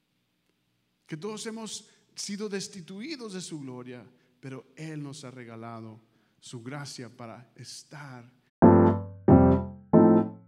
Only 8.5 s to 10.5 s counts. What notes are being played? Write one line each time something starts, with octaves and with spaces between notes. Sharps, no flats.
G2 F3 A3 C4
F2 C3 G3
A2 F3 C4 D#4 A4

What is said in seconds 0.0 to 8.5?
Que todos hemos sido destituidos de su gloria, pero Él nos ha regalado su gracia para estar